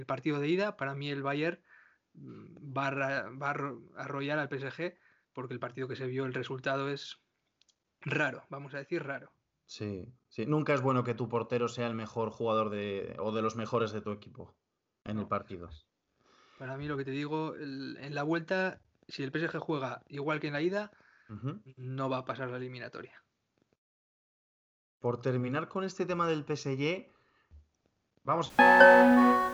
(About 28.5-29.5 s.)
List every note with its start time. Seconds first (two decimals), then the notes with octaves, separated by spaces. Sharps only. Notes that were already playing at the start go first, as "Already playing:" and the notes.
28.59 F#3 B3 G#5 A5
28.80 C#5
29.16 F#4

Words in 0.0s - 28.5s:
el partido de ida, para mí el Bayern mm, va a, arrollar al PSG porque el partido que se vio, el resultado es raro, vamos a decir raro. Sí, sí. Nunca es bueno que tu portero sea el mejor jugador de, o de los mejores de tu equipo en el partido. Para mí lo que te digo, en la vuelta si el PSG juega igual que en la ida, no va a pasar la eliminatoria. Por terminar con este tema del PSG, vamos